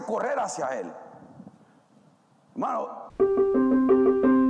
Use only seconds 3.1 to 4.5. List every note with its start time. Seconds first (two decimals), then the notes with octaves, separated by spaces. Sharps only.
3.20 G4
3.37 G4
3.54 C4
3.71 C4
3.89 G4
4.06 G4
4.23 C4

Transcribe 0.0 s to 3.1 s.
correr hacia Él. Hermano,